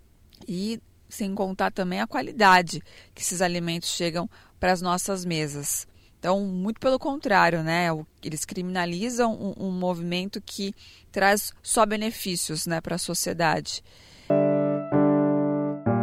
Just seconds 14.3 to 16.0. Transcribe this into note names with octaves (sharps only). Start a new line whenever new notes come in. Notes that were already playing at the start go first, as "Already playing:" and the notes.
Already playing: D3 G3 D4 E5
D3 G3 D4
A#2 G3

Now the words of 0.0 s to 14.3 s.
E sem contar também a qualidade que esses alimentos chegam para as nossas mesas. Então, muito pelo contrário, né? Eles criminalizam um, um movimento que traz só benefícios né, para a sociedade.